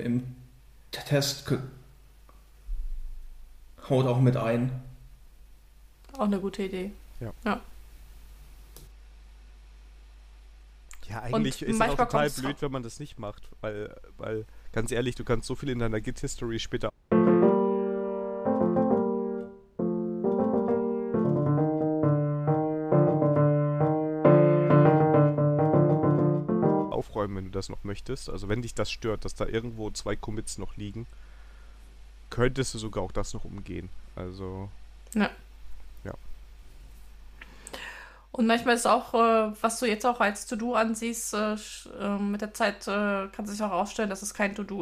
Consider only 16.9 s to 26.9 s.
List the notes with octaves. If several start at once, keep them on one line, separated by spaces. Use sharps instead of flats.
F3 A3
F3 A3
G3 A#3
A3 C4
F3 A3
A3 C4
G3 A#3
F3 A3
G3 A#3
A3 C4
G3 A#3
G3 A#3
F3 A3
D3 F3
D3
D3
D#3
D#3
D3
D#3
D3 F3
D#3
D3
D3
D#3
D3 F3
D3 F3
D#3
D#3
D3
D3
D#3
D3 F3
D#3
D3 F3
D3 F3
F3 A3
D#3 G3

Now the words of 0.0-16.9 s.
im Test haut auch mit ein. Auch eine gute Idee. Ja. Ja, ja eigentlich Und ist es auch total blöd, wenn man das nicht macht, weil, weil, ganz ehrlich, du kannst so viel in deiner Git-History später